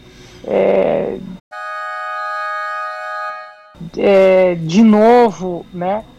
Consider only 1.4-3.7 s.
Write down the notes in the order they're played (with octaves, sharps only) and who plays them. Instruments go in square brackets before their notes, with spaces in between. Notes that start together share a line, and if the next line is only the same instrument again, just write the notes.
[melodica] D#5 F#5 G#5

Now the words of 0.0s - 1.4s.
é,